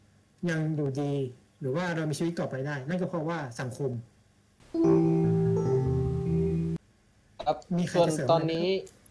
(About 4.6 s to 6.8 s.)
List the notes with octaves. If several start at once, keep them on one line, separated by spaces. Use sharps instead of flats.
E4
E3 G4
E3
A2
A2
A4
C3 G4
E2
E2
E3
E3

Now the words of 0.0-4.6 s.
ยังอยู่ดีหรือว่าเรามีชีวิตต่อไปได้ นั่นก็เพราะว่าสังคม